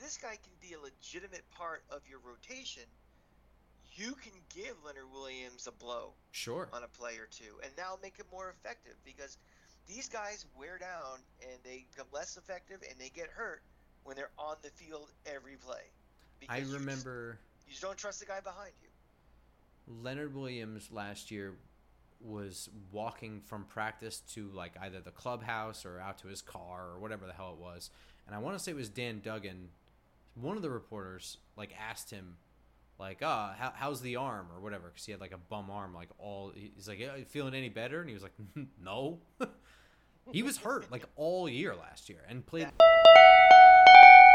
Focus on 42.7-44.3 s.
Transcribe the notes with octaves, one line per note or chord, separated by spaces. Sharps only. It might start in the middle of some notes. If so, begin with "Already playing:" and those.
E5
E5
F#5
F#5
F#5
G5
F#5